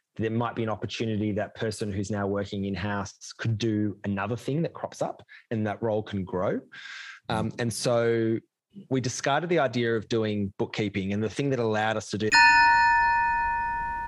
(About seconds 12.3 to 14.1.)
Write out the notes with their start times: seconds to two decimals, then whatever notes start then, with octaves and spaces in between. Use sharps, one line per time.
12.32 A#5 F#6 A6 A#6 D#7